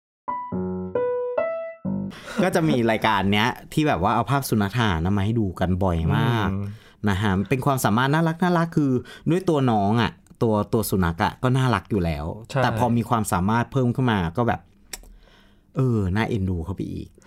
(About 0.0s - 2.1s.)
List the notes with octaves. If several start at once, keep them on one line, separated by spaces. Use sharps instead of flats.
B5
F#2
B4
E5
G1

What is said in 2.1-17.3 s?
ก็จะมีรายการเนี้ยที่แบบว่าเอาภาพสุนัขทหารนะมาให้ดูกันบ่อยมากอืมนะฮะเป็นความสามารถน่ารักน่ารักคือด้วยตัวน้องอะ ตัวตัวสุนัขอะก็น่ารักอยู่แล้วใช่แต่พอมีความสามารถเพิ่มขึ้นมาก็แบบเออ น่าเอ็นดูเข้าไปอีก